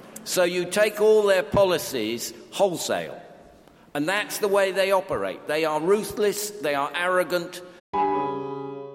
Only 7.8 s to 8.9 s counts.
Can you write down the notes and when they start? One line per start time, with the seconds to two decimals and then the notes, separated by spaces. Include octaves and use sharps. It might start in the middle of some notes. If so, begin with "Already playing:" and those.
7.93 G2 G4 G#5 B5
8.14 C#3